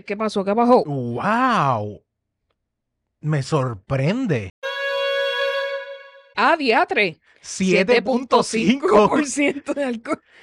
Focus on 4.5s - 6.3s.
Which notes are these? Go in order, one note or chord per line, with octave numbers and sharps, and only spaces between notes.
B4 C#5